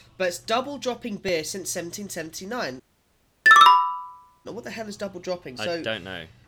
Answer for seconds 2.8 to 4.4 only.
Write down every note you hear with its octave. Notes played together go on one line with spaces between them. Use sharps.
A6
E6
D6
E6
B5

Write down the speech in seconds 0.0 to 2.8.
But it's double dropping beer since 1779.